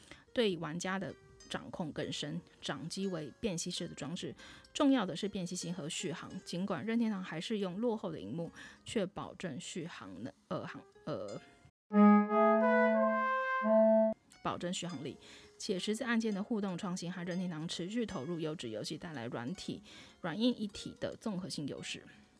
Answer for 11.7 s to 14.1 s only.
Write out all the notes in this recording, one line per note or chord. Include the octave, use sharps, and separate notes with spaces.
G#3 G#4
A3 G#4
B4
C5
A3